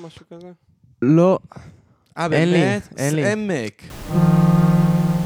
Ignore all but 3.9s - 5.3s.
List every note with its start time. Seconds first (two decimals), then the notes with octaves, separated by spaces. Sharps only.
4.08 D#3 F3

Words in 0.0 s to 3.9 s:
משהו כזה? לא. אה, באמת? אין לי. עמק.